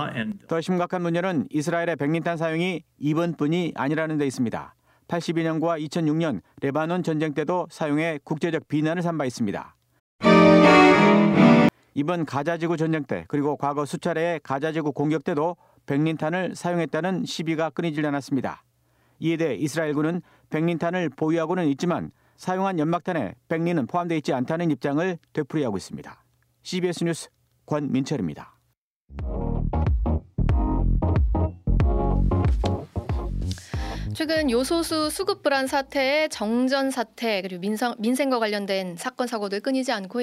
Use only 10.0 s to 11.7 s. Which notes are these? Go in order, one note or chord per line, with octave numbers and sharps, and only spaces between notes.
F3 A3 D#4 G4 D5
D4 F#4 G#4 A#4 D5
E3 G#3
D3 E3 G3 A#3 B3 D4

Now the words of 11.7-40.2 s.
이번 가자지구 전쟁 때 그리고 과거 수차례의 가자지구 공격 때도 백린탄을 사용했다는 시비가 끊이질 않았습니다. 이에 대해 이스라엘군은 백린탄을 보유하고는 있지만 사용한 연막탄에 백린은 포함되어 있지 않다는 입장을 되풀이하고 있습니다. CBS 뉴스 권민철입니다. 최근 요소수 수급 불안 사태의 정전 사태 그리고 민성, 민생과 관련된 사건 사고들 끊이지 않고